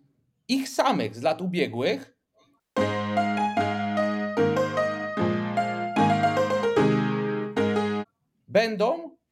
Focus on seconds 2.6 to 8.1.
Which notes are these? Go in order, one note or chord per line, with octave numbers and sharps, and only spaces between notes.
G#2 G#3 C5
F5
G#5
G#2 G#3 F5
D#5
G#2 D#3 A#3 A#4
C5
D#5
A#2 F3 G#3
F5
G#2 D#3 A#3 G#5
F5
F5
C5
C5
A#4
C3 D#3 G#3 G#4
G#2 G#3 A#4
G#4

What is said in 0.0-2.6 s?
ich samych z lat ubiegłych